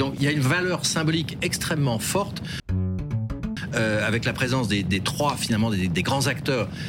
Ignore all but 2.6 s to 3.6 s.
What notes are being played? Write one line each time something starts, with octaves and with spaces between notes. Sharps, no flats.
F#2
D3
A2
C#3
A3